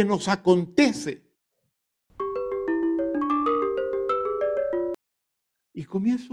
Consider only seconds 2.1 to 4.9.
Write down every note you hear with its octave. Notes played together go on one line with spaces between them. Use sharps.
G4 C#6
B4
G4
E4
E4
C#5
D4
C#6
D4 D6
A#4 D#6
G4
C5
G4
B4 E6
G#4
D5
C#5
F4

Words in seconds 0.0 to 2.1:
nos acontece.